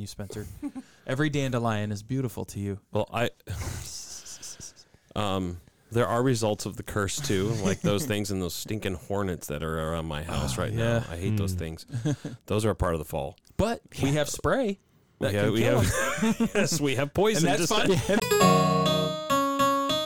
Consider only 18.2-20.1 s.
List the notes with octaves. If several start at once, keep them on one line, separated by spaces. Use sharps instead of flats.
B4
G#4
F#2 D#3 F#3 F#4
D#4
C#4
C#4
D#4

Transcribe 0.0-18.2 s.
you, Spencer? every dandelion is beautiful to you. Well, I um there are results of the curse too, like those things and those stinking hornets that are around my house right Oh, yeah. now. I hate those things. Those are a part of the fall. But we have spray. That yeah, we have, yes, we have poison. and that's fun. And